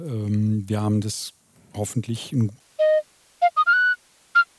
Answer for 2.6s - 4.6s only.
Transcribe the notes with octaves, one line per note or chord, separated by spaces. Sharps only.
D#5
F5
D#6
F6
F#6
F6